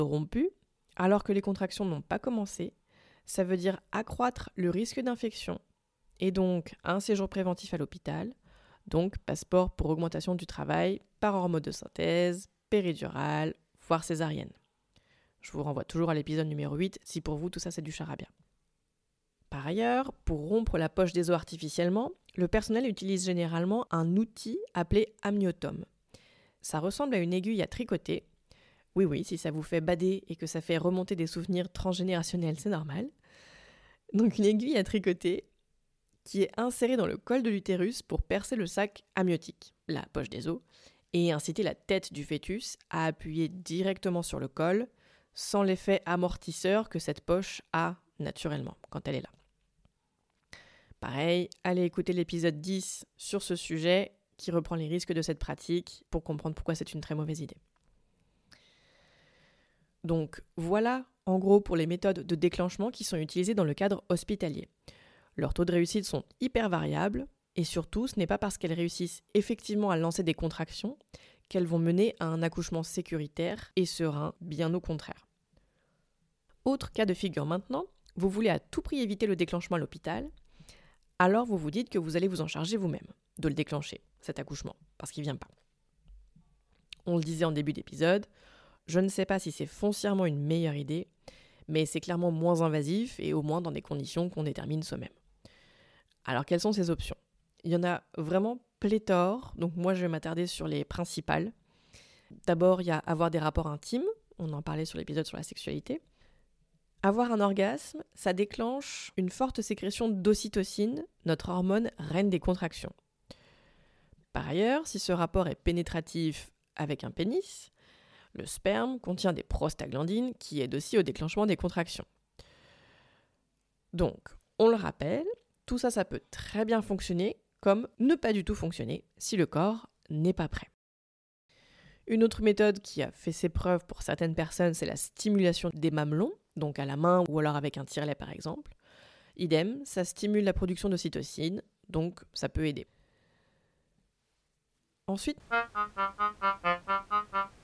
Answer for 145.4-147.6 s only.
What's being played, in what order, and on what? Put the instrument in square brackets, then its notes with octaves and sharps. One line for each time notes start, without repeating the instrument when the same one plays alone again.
[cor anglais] A#3
G#3
G3
G#3
G3
F3
G3
G#3
G3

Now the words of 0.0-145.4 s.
os rompue, alors que les contractions n'ont pas commencé, ça veut dire accroître le risque d'infection et donc un séjour préventif à l'hôpital, Donc passeport pour augmentation du travail par hormone de synthèse, péridurale, voire césarienne. Je vous renvoie toujours à l'épisode numéro 8 si pour vous tout ça c'est du charabia. Par ailleurs, pour rompre la poche des os artificiellement, le personnel utilise généralement un outil appelé amniotome. Ça ressemble à une aiguille à tricoter. Oui, oui, si ça vous fait bader et que ça fait remonter des souvenirs transgénérationnels, c'est normal. Donc une aiguille à tricoter qui est insérée dans le col de l'utérus pour percer le sac amniotique, la poche des os, et inciter la tête du fœtus à appuyer directement sur le col, sans l'effet amortisseur que cette poche a naturellement quand elle est là. Pareil, allez écouter l'épisode 10 sur ce sujet qui reprend les risques de cette pratique pour comprendre pourquoi c'est une très mauvaise idée. Donc voilà en gros pour les méthodes de déclenchement qui sont utilisées dans le cadre hospitalier. Leurs taux de réussite sont hyper variables et surtout ce n'est pas parce qu'elles réussissent effectivement à lancer des contractions qu'elles vont mener à un accouchement sécuritaire et serein, bien au contraire. Autre cas de figure maintenant, vous voulez à tout prix éviter le déclenchement à l'hôpital, alors vous vous dites que vous allez vous en charger vous-même, de le déclencher, cet accouchement, parce qu'il ne vient pas. On le disait en début d'épisode, je ne sais pas si c'est foncièrement une meilleure idée, mais c'est clairement moins invasif et au moins dans des conditions qu'on détermine soi-même. Alors quelles sont ces options? Il y en a vraiment pléthore, donc moi je vais m'attarder sur les principales. D'abord, il y a avoir des rapports intimes, on en parlait sur l'épisode sur la sexualité. Avoir un orgasme, ça déclenche une forte sécrétion d'ocytocine, notre hormone reine des contractions. Par ailleurs, si ce rapport est pénétratif avec un pénis, le sperme contient des prostaglandines qui aident aussi au déclenchement des contractions. Donc, on le rappelle, tout ça, ça peut très bien fonctionner comme ne pas du tout fonctionner si le corps n'est pas prêt. Une autre méthode qui a fait ses preuves pour certaines personnes, c'est la stimulation des mamelons donc à la main ou alors avec un tire-lait par exemple. Idem, ça stimule la production de cytocine, donc ça peut aider. Ensuite,